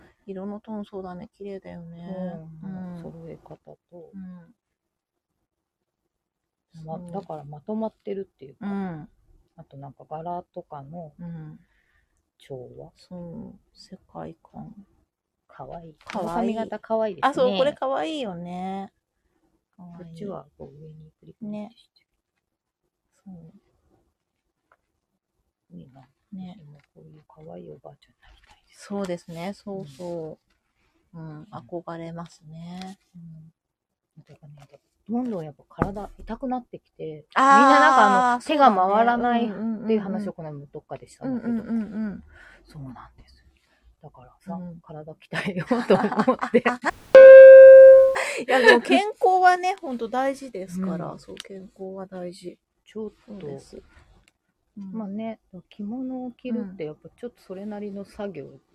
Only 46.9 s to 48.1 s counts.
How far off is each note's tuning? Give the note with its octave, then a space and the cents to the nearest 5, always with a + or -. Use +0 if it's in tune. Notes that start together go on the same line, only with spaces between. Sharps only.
C5 +25